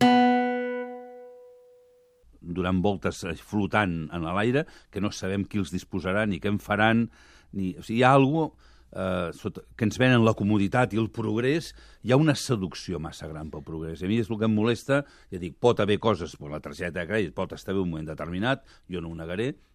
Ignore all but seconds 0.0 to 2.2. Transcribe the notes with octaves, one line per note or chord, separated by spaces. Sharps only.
B3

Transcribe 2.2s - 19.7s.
donant voltes eh, flotant en l'aire, que no sabem qui els disposarà, ni què en faran, ni... O sigui, hi ha alguna eh, sota, que ens venen la comoditat i el progrés, hi ha una seducció massa gran pel progrés. I a mi és el que em molesta, ja dic, pot haver coses, per la targeta de crèdit pot estar bé un moment determinat, jo no ho negaré,